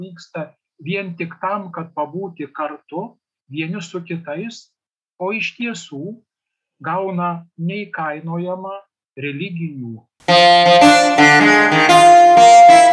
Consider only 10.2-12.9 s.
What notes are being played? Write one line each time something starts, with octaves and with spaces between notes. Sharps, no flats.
F3
F3
D4
D3
G#3
D#3
F4
A#3
E4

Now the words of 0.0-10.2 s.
vyksta vien tik tam, kad pabūti kartu vieni su kitais o iš tiesų gauna neįkainojamą religinių,